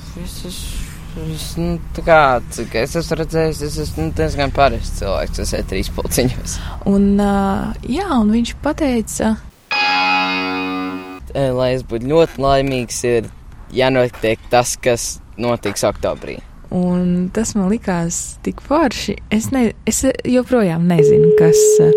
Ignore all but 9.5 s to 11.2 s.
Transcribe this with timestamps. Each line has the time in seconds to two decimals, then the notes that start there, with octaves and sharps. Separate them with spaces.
9.72 F#2 G#5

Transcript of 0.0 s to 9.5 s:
es esmu. Es, nu, kā, cik es esmu redzējis, es esmu nu, diezgan parasts cilvēks, kas ir trīs pulciņos. Un, uh, jā, un viņš teica,